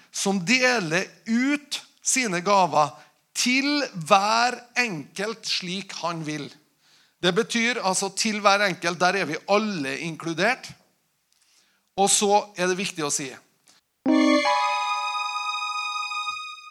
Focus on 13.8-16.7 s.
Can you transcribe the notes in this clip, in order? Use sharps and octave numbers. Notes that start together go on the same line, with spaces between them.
C4 D#4 D5 C#6 C7
G#5 B5 D#6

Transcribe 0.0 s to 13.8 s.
som deler ut sine gaver til hver enkelt slik han vil. Det betyr altså til hver enkelt. Der er vi alle inkludert. Og så er det viktig å si